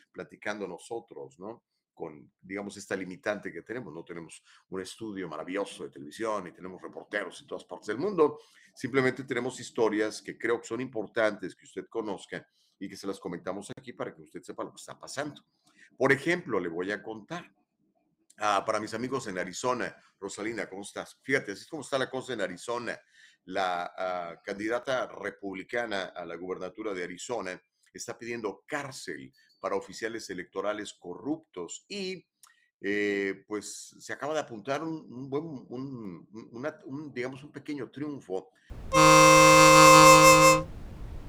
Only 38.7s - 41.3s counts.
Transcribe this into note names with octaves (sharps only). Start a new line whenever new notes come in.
D#3 C5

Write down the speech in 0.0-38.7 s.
platicando nosotros, ¿no? Con, digamos, esta limitante que tenemos. No tenemos un estudio maravilloso de televisión y tenemos reporteros en todas partes del mundo. Simplemente tenemos historias que creo que son importantes que usted conozca y que se las comentamos aquí para que usted sepa lo que está pasando. Por ejemplo, le voy a contar. Ah, para mis amigos en Arizona, Rosalina, ¿cómo estás? Fíjate, así es como está la cosa en Arizona. La ah, candidata republicana a la gubernatura de Arizona está pidiendo cárcel para oficiales electorales corruptos y eh, pues se acaba de apuntar un, buen, digamos, un pequeño triunfo,